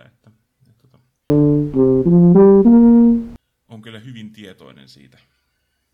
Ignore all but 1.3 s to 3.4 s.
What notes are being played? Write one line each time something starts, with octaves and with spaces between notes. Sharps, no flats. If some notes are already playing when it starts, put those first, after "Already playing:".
Already playing: D3
C3
F3
G3
A#3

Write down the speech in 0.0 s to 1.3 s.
että, että, että